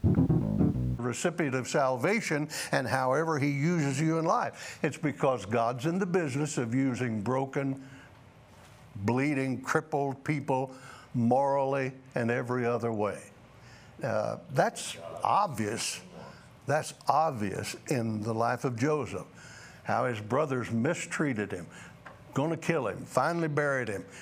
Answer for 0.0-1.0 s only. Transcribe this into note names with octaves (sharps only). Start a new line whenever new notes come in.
F#2 A2 D3 F#3
F2 B2 E3 C4
C#2 B2 D#3 F3
G#1
F2 G#2 B2 D3
B1